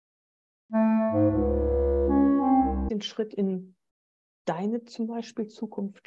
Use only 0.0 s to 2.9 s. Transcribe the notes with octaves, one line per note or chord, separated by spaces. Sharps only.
A3
G#2
C#2
C#4
C4
C2